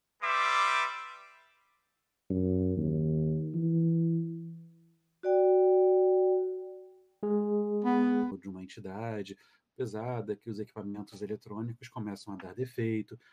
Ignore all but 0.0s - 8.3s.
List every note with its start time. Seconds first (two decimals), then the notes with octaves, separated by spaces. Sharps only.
0.23 G3 B4 E5 C6 D6
2.30 F#2
2.77 D#2
3.54 E3
5.23 F#4 D5 G5
7.23 G#3 G#4
7.84 B3